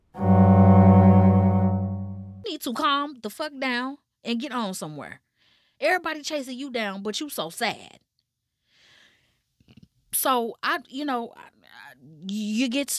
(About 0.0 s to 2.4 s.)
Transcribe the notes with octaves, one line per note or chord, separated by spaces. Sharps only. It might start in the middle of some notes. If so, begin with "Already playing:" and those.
G2 F#3